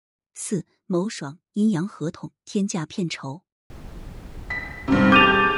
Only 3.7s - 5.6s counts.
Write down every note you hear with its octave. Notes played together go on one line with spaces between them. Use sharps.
B6
B1 G2 C3 C4
G4 G#4 A5 D6 G6 A6 D#7 F7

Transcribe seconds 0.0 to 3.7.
四某爽阴阳合同天价片酬。